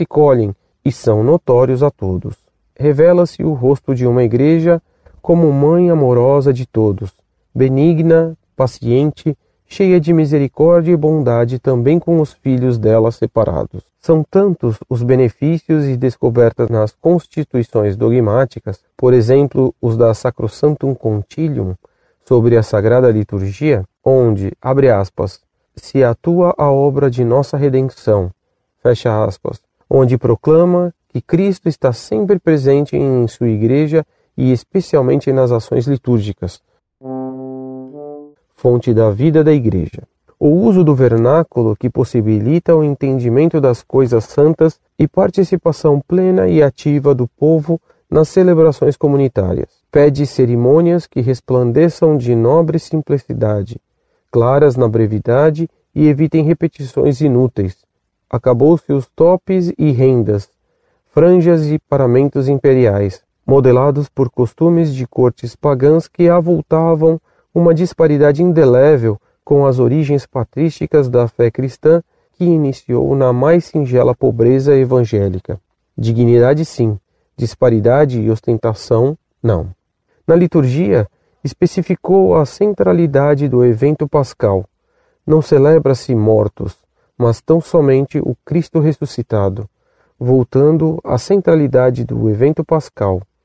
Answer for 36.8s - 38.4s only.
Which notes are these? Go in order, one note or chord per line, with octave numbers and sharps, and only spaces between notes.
C3
C3
D3